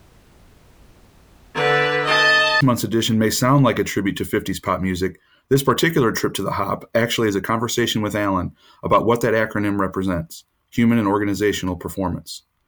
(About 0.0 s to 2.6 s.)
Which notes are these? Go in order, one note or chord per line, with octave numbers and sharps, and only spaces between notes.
D3 B4
D#5 A5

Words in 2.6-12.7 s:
month's edition may sound like a tribute to 50s pop music, this particular trip to the HOP actually is a conversation with Alan about what that acronym represents human and organizational performance.